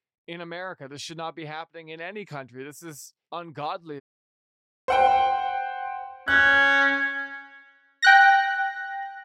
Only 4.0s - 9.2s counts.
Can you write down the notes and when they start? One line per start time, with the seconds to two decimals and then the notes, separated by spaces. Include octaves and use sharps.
4.88 C5 F#5 G5
6.28 C#4 F#6
8.02 G5 F#6 A#6